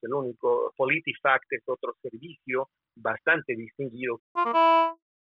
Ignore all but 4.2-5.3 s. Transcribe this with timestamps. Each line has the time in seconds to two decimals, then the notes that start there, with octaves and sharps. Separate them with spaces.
4.37 F4
4.45 A#3
4.54 E4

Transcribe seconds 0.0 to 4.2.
el único. PolitiFact es otro servicio bastante distinguido